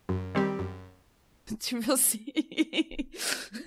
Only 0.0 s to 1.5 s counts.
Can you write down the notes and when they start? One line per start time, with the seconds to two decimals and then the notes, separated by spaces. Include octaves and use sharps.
0.09 F#2
0.35 D#3 G3 C4 G4
0.59 F#2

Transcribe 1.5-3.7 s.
tipo assim.